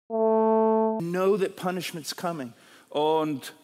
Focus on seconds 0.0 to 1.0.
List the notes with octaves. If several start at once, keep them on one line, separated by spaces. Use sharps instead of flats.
A3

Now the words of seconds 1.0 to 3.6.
know that punishment's coming. Und